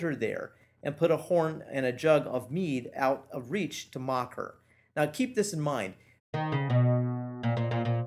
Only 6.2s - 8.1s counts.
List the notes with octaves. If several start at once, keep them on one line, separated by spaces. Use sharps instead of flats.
D#3
C#3
B2
A#2
A#2
A#2
A#2